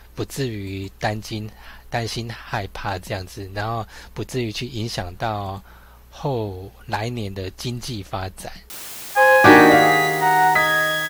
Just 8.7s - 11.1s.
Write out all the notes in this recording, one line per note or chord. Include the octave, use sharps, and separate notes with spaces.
C5 G#5
D#3 A#3 D4 D#4 F#4 G4 B6
D5 F5
G#4
F#5 A#5
D#5 G#6 B6